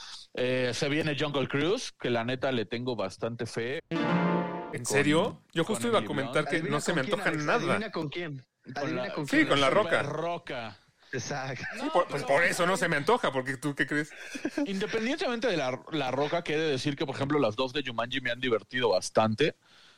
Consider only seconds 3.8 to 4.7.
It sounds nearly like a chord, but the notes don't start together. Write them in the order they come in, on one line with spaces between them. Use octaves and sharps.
E3 D4 A#3 C#3 F3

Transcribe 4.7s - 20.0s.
¿En con- serio? Yo justo iba a comentar que Adivina no se me quién, antoja nada. Adivina con quién. Con la- con Sí, quién. con la roca. Exacto. Sí, por- pues por eso no se me antoja, porque tú qué crees. Independientemente de la, la roca, que he de decir que, por ejemplo, las dos de Jumanji me han divertido bastante.